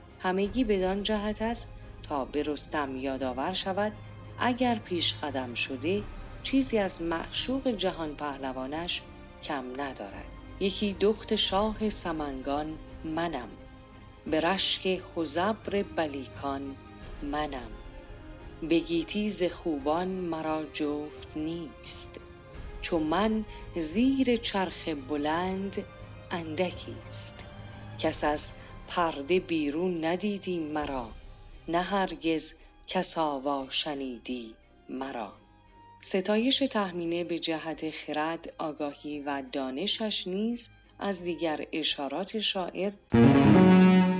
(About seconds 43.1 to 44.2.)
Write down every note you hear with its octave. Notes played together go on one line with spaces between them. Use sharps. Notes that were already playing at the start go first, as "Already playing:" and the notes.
A#2
C#3
C#3
G#2
F#3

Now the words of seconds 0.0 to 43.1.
همگی بدان جهت است به رستم یادآور شود اگر پیش قدم شده چیزی از معشوق جهان پهلوانش کم ندارد. یکی دخت شاه سمنگان منم. به رشک خزبر بلیکان منم. بگیتی ز خوبان مرا جفت نیست. چو من زیر چرخ بلند اندکی است کس از پرده بیرون ندیدی مرا. نه هرگز کس آوا شنیدی مرا. ستایش تحمینه به جهت خرد آگاهی و دانشش نیز از دیگر اشارات شاعر